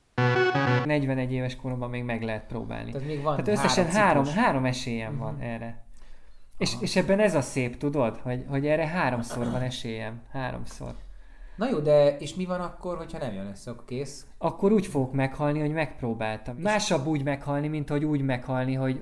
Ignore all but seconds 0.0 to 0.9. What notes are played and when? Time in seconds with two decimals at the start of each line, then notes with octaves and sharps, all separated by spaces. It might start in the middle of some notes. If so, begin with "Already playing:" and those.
0.18 B2
0.36 F#4
0.55 C#3
0.67 B2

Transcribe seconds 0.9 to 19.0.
41 éves koromban még meg lehet próbálni. Tehát még van Tehát összesen három három, ciklus. három esélyem van Mhm. erre. És, és ebben ez a szép, tudod, hogy, hogy erre háromszor van esélyem. Háromszor. Na jó, de és mi van akkor, hogyha nem jön össze, akkor kész? Akkor úgy fogok meghalni, hogy megpróbáltam. Másabb úgy meghalni, mint hogy úgy meghalni, hogy,